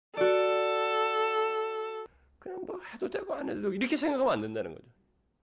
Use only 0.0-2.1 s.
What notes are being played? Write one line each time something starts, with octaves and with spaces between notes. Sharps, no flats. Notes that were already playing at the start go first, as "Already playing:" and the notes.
F#4 A4 D5